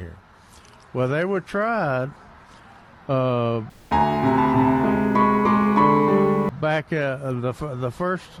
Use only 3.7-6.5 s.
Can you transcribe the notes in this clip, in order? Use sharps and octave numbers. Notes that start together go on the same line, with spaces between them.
D2 G#5 A#5
C3 A#5
A5 B5
C3
G#3
G#3 B5 C#6
G#3 C6 D6
D3 B5 C#6
G3